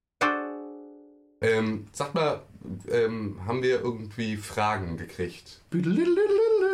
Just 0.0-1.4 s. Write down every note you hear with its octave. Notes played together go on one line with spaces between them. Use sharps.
D4 F#4 G#4 A4 C5 D5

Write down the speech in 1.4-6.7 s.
Ähm, sag mal, ähm, haben wir irgendwie Fragen gekriegt?